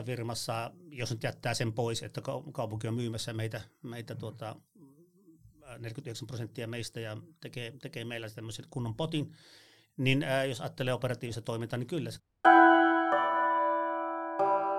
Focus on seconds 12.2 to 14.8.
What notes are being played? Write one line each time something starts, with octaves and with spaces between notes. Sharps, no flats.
E4 F#5 G5
D5
G3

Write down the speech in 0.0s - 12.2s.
firmassa, jos nyt jättää sen pois, että kaupunki on myymässä meitä, meitä tuota, 49 prosenttia meistä ja tekee, tekee meillä tämmöisen kunnon potin, niin ää, jos ajattelee operatiivista toimintaa, niin kyllä se